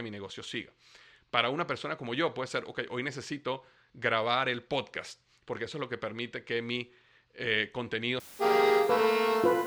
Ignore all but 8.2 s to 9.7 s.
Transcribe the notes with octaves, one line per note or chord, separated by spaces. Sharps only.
A#3 G4 G#4
A3 A#3 B4
F4 B4